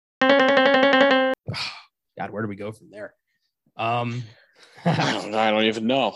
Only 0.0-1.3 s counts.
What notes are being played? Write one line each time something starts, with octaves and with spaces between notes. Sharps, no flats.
C4
C#4
C4
C#4
C4
C#4
C4
C#4
C4
C#4
C4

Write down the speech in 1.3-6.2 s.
God, where do we go from there? Um I don't, I don't even know.